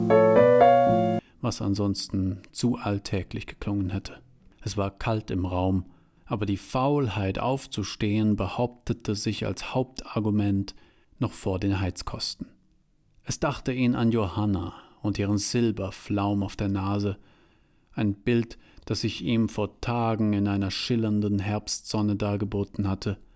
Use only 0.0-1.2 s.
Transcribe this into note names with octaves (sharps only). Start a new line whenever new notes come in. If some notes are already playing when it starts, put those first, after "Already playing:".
Already playing: A2 F3
A4 C#5
B2 B4 D5
C#5 F5
A2 F3